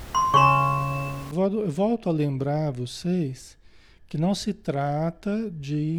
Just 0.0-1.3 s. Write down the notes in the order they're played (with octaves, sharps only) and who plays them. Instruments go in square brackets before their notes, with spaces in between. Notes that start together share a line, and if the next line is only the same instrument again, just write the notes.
[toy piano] C6
[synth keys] C#3 E7 [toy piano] C6 C#6